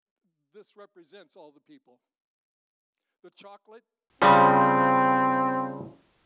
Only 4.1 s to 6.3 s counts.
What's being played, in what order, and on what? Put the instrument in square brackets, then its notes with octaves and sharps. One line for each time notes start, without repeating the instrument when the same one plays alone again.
[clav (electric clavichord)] C#3 F3 G3 [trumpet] C4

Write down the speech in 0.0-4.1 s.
this represents all the people. The chocolate,